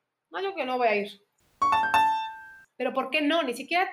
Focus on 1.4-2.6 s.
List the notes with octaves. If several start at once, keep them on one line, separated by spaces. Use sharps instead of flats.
C#6
A5
G6
A5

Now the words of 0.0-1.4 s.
No, yo que no voy a ir.